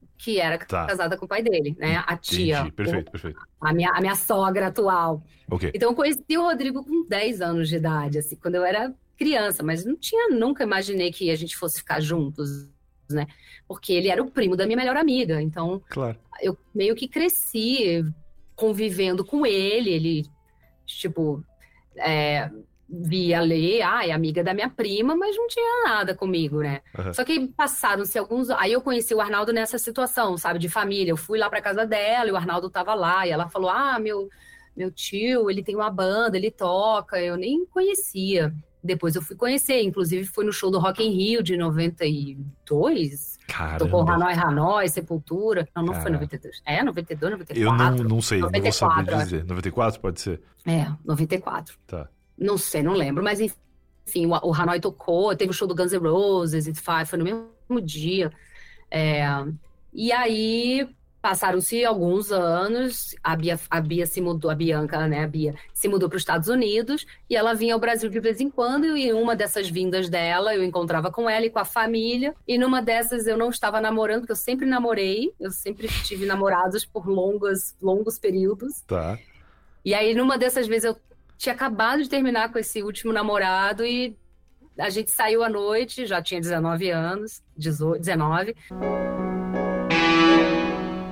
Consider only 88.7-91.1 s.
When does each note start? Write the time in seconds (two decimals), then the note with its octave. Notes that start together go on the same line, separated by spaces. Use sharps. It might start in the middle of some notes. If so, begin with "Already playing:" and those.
Already playing: F#3 B3
88.81 B3 D#4 G#4 C#5
89.18 F#3
89.54 B3 D#4 G#4 C#5
89.90 E3 F#3
90.28 B3 D#4 G#4 C#5
90.64 F#3